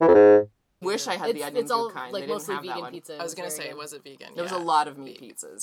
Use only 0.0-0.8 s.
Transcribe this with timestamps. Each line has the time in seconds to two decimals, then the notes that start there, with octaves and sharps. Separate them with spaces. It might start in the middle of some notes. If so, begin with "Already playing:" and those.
0.01 E3
0.08 F2
0.14 G#2